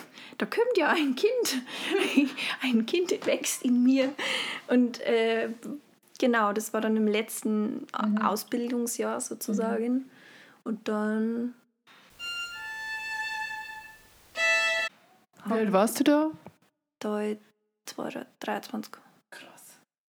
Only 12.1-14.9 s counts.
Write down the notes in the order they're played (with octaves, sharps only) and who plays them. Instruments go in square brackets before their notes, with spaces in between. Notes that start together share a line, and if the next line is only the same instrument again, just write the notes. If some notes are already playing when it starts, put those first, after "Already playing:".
[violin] F6
A5
E5 A5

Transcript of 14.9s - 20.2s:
Wie alt warst du da? Da war 23. Krass.